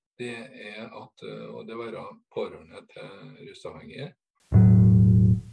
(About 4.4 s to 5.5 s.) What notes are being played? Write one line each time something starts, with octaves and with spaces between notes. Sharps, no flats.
E1 A2 F#3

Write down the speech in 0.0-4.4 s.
det er at Og det være pårørende til rusavhengige,